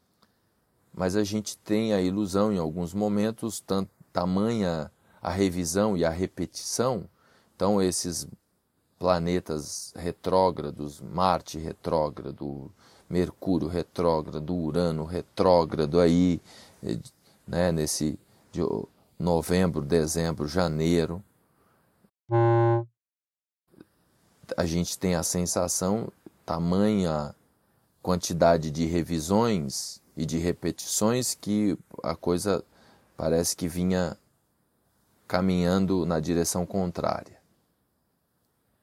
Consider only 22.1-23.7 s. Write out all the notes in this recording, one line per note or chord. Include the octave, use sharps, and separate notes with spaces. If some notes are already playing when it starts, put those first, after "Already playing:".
A#2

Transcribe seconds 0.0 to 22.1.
Mas a gente tem a ilusão em alguns momentos, tamanha a revisão e a repetição, então esses planetas retrógrados, Marte retrógrado, Mercúrio retrógrado, Urano retrógrado aí, né, nesse de novembro, dezembro, janeiro,